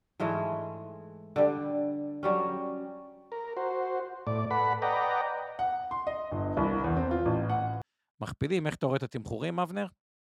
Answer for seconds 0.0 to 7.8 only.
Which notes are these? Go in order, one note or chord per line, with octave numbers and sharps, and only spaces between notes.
G#2 E3 G#3 A3
D3 G3
F#3 G3 C#4
A#4
F#4 C5
A2 D5
A4 B4 F#5 B5
B4 D5 D#5 F#5 G5 A#5
F#5
C6
D#5
G1
C2
E2
C4
F4
A1
F#5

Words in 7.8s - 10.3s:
המכפילים. איך אתה רואה את התמחורים, אבנר?